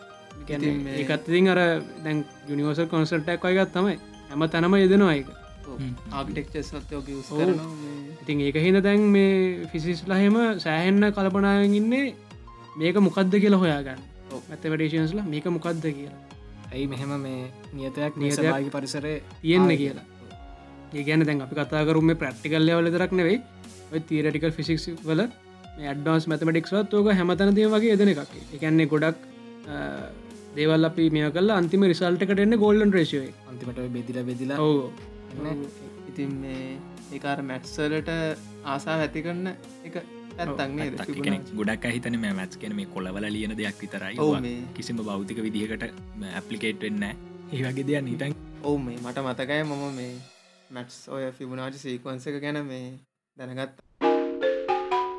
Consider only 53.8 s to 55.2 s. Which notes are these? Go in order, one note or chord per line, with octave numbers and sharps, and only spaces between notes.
C#4 D#4 F4 A#4 D#5 G#5
A4 C5
F#4 G5 G#5
F#4 F#5 B5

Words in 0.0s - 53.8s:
ඒකත්තිතින් අර දැන් යුනිවර්සල් කොන්සල්ටක් අයගත් තමයි. හැම තැනම යෙදෙනවා එක. කරන ඉතින් ඒක හිද දැන් මේ ෆිසිස්ලහෙම සෑහෙන්න කල්පනායෙන් ඉන්නේ මේක මොකක්ද කියලා හොයාගන්න. මැතවටේෂන්ස්ලා මේක මොකක්ද කියලා. ඇයි මෙහෙම මේ නියතයක් නියතයක් නියතභාගි පරිසරේ තියෙන්න කියලා ඒ ගැන දැන් අපි කතා කරුම ප්‍රක්ටිකල් ලවල දරක් නෙවෙයි. ඔය තීරටිකල් ෆිසික්ස් වල ඇඩ්ඩන්ස් මැතමටික්ස්වත් ඕක හැමතන දේ වගේ එදන එකක්. එකන්නේ ගොඩක් දේවල් අපි මේ කල අන්තිම රිසල්ටකට එන්න ගෝල්ඩන් රේශය අන්තිමට ඔය බෙදිල බෙදිලා ඔව. එන්න. ඉතින් මේ ඒකාර මැට්සලට ආසා ඇති කරන්න එක ඇත්තන්නේ ගොඩක් හිතන මේ මැත්ස් කෙන මේ කොලවල ලියන දෙයක් විතරයි. කිසිම බෞතික විදිහකට ඇපලිකේට් වෙන්න ඒ වගේ දෙයක් නිටන් ඔවු මේ මට මතකයි මම මේ මැට්ස් ඔය ෆිබුනාජි සීකවන්ස එක ගැන මේ දැනගත්ත